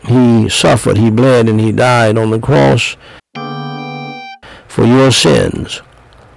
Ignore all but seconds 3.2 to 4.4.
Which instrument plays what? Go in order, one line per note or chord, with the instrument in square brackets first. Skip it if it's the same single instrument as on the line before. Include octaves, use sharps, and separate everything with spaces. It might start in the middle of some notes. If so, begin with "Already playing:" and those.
[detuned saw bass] D3 [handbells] A#3 G#4 D6 [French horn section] B3 [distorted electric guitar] G5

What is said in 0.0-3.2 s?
He suffered, he bled, and he died on the cross